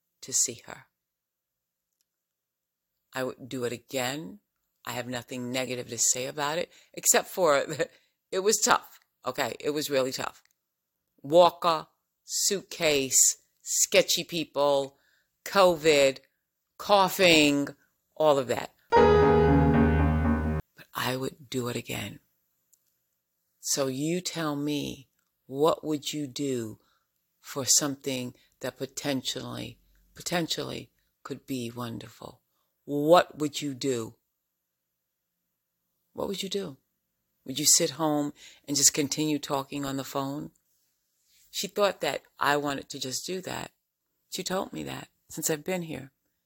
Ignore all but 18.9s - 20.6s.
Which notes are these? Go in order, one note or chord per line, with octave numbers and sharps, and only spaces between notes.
A#4
D#2 G#4 B4
D#2
C#3
D#2
D#2
D#2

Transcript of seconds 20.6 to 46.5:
But I would do it again. So you tell me, what would you do for something that potentially, potentially could be wonderful? What would you do? what would you do? Would you sit home and just continue talking on the phone? She thought that I wanted to just do that. She told me that since I've been here.